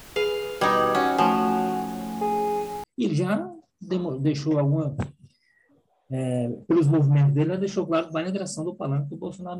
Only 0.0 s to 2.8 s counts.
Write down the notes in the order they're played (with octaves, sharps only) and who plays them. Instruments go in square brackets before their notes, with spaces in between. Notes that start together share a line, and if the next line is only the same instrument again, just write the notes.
[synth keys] G#4 B4 [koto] F5
[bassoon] B2 [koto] G3 D#4 [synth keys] G#6
[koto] C#4 [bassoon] F#4
[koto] F3 [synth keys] A3 C#5 G#5 [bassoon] F#4
[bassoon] G#4